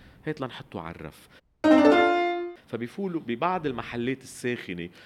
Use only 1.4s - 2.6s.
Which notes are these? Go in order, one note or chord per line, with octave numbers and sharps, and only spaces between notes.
D#4
C4
D4
A4
F4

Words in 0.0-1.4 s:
هيك لنحطه على الرف.